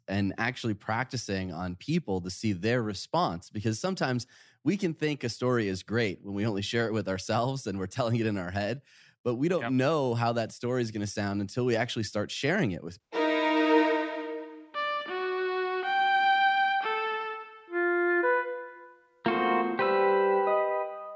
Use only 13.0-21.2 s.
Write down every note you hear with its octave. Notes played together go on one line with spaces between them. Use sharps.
D#4 E4 A#4
D5
F#4
G5
A4
F4
B4
E2 A3 A#3 F4 F#4 C5
G3 G4 B4 C5 E6
D#5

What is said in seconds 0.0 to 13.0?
and actually practicing on people to see their response because sometimes we can think a story is great when we only share it with ourselves and we're telling it in our head but we don't yep. know how that story is going to sound until we actually start sharing it with